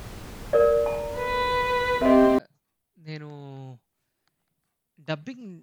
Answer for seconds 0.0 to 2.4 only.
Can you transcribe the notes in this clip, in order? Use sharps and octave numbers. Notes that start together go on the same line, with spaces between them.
A#4 B4 D5
A5 A#5
B4
C4 G4 D#5 E5